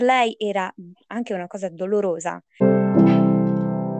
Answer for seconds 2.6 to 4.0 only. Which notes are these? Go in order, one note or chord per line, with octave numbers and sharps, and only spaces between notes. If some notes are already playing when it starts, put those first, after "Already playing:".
Already playing: C3 G3 A4 C5
C3 E3 G3